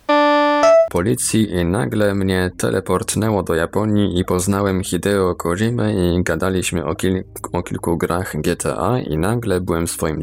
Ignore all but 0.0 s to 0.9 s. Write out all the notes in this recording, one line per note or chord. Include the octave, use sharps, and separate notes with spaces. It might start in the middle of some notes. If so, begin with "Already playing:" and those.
D4
E5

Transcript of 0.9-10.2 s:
policji i nagle mnie teleportnęło do Japonii i poznałem Hideo Kojimę i gadaliśmy o, kil o kilku grach GTA i nagle byłem w swoim